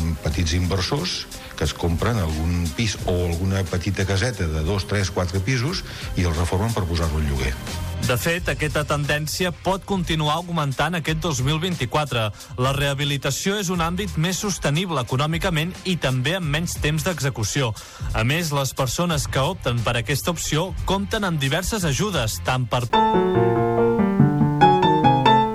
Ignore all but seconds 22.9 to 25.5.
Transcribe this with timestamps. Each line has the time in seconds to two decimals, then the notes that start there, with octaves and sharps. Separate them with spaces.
22.93 A3 A5
23.14 F#3
23.35 A#2
23.56 A#2
23.77 A#3
23.99 G3
24.19 D3
24.41 D3
24.61 F#3 G#5
24.82 D#3 A5
25.03 C3 G#5
25.25 A3 A5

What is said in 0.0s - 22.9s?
petits inversors que es compren algun pis o alguna petita caseta de dos, tres, quatre pisos i el reformen per posar-lo al lloguer. De fet, aquesta tendència pot continuar augmentant aquest 2024. La rehabilitació és un àmbit més sostenible econòmicament i també amb menys temps d'execució. A més, les persones que opten per aquesta opció compten amb diverses ajudes, tant per